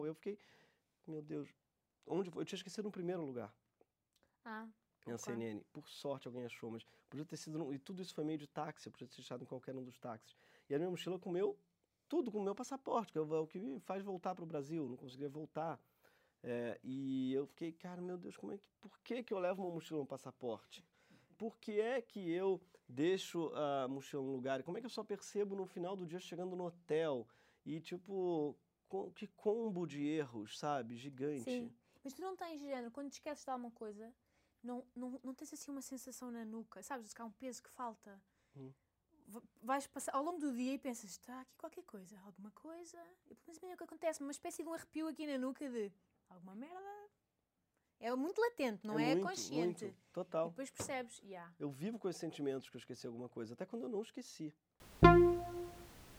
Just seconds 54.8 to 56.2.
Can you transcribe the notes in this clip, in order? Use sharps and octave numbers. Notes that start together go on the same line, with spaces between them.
A1 F4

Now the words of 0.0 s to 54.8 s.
Eu fiquei, meu Deus, onde foi? Eu tinha esquecido no primeiro lugar ah, na Ok. CNN. Por sorte alguém achou, mas podia ter sido. num- E tudo isso foi meio de táxi, podia ter deixado em qualquer um dos táxis. E a minha mochila comeu tudo com o meu passaporte, que é o é que me faz voltar para o Brasil, não conseguia voltar. É, e eu fiquei, cara, meu Deus, como é que, por que, que eu levo uma mochila no passaporte? Por que é que eu deixo a mochila no lugar? Como é que eu só percebo no final do dia chegando no hotel? E, tipo, com- que combo de erros, sabe? Gigante. sim. Mas tu não tens género, quando te esqueces de alguma coisa, não, não, não tens assim uma sensação na nuca, sabes? Que há um peso que falta. Hum. Vais passar ao longo do dia e pensas, está aqui qualquer coisa, alguma coisa. E depois o que acontece, uma espécie de um arrepio aqui na nuca de alguma merda. É muito latente, não é, muito, consciente. Muito, E total. depois percebes, yeah, Eu vivo com esses sentimentos que eu esqueci alguma coisa, até quando eu não esqueci.